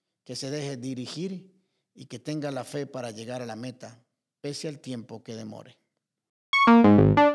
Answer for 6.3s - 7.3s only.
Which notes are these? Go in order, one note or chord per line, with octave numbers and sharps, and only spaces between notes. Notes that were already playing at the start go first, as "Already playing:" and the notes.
C#6
A#3
G#2
G#1
D4